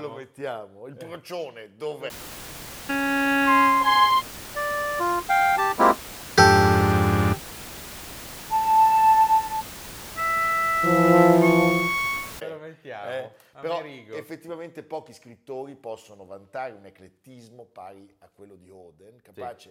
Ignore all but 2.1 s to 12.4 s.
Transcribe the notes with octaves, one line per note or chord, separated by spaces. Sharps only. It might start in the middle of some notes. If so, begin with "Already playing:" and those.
C#4
C6
G#5 C6
D5
F4
F5 G5
G4 A5
G#3 A#3 C4 E4 F4 G4
F2 G#2 D4 G4 A4
A5
E5
E3 F3
C#6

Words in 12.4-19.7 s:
Dove lo mettiamo? Eh, però effettivamente pochi scrittori possono vantare un eclettismo pari a quello di Oden, capace